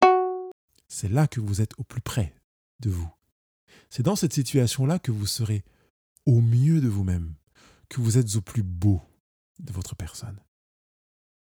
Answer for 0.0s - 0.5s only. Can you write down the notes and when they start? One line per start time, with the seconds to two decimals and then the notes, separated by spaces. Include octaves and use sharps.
0.02 F#4